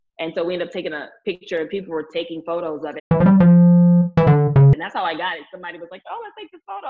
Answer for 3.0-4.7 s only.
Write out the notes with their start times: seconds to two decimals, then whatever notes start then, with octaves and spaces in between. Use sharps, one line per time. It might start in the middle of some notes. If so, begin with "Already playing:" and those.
3.11 E3
3.20 F3
3.26 G3
3.40 F3
4.17 E3
4.27 D3
4.56 C#3